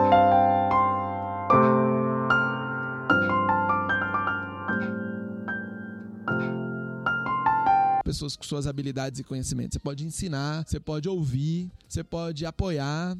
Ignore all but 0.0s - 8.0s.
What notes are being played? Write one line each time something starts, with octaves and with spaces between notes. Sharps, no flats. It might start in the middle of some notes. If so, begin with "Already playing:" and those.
Already playing: G2 G3 C4 A5
F5
G5
C6
C3 A3 C4 D6
F6
G2 F3 C4 F6
C6
A5
D6
G6
F6
D6
F6
A2 G3 C4 G6
G6
C3 F3 A3 F6
F6
C6
A5
G5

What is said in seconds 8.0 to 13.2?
pessoas com suas habilidades e conhecimentos. Você pode ensinar, você pode ouvir, você pode apoiar,